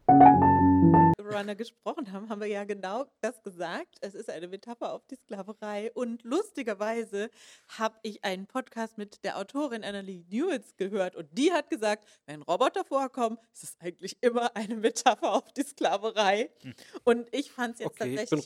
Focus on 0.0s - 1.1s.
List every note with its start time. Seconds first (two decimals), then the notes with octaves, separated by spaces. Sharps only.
0.09 C#3 F#5
0.20 F#5
0.25 G#5
0.33 F#2
0.42 A5
0.58 F#2
0.82 E3
0.94 A5